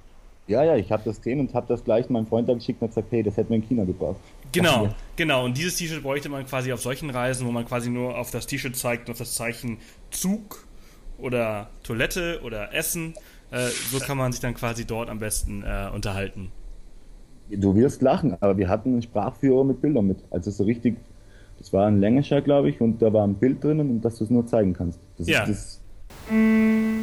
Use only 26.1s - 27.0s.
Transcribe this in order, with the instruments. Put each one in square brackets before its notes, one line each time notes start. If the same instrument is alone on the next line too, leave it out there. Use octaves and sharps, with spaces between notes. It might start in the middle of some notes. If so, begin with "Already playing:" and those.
[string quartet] A3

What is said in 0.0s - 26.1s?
Ja, ja, ich habe das gesehen und habe das gleich meinem Freund da geschickt und gesagt, hey, das hätten wir in China gebraucht. Genau, genau. Und dieses T-Shirt bräuchte man quasi auf solchen Reisen, wo man quasi nur auf das T-Shirt zeigt und auf das Zeichen Zug oder Toilette oder Essen. Äh, so kann man sich dann quasi dort am besten äh, unterhalten. Du wirst lachen, aber wir hatten einen Sprachführer mit Bildern mit. Also so richtig, das war ein Längerschein, glaube ich, und da war ein Bild drinnen und dass du es nur zeigen kannst. Das ja. Das,